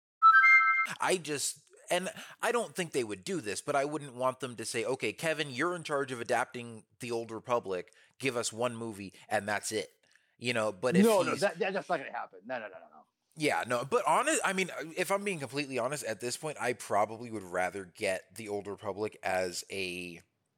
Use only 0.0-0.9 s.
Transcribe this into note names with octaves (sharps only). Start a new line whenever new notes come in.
E6
G6
C7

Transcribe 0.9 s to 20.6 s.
I just and I don't think they would do this, but I wouldn't want them to say, "Okay, Kevin, you're in charge of adapting the Old Republic. Give us one movie, and that's it." You know, but if no, no, that, that, that's not going to happen. No, no, no, no, no. yeah, no, but honest, I mean, if I'm being completely honest, at this point, I probably would rather get the Old Republic as a